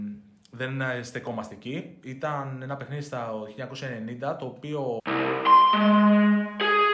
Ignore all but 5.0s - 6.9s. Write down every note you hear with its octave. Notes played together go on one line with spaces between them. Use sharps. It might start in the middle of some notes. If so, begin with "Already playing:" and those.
C2
C6
G#3
G#4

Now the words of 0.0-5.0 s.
δεν στεκόμαστε εκεί. Ήταν ένα παιχνίδι στα 1990, το οποίο